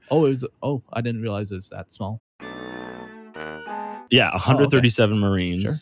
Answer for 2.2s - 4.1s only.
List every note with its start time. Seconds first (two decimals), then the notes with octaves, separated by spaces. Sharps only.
2.41 B1 A3 D4 D#4 A6
2.73 F#4
3.35 D#2 A#4 F#6
3.67 A#2 G#3 B3 G4 G#5 A5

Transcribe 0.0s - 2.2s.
Oh, it was. Oh, I didn't realize it was that small.